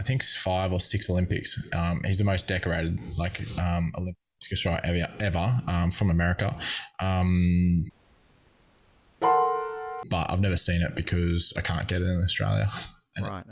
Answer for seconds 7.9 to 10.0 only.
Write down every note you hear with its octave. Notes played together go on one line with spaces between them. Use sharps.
A4 A#4 F#5 A5 C6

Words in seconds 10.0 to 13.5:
but I've never seen it because I can't get it in Australia. Right,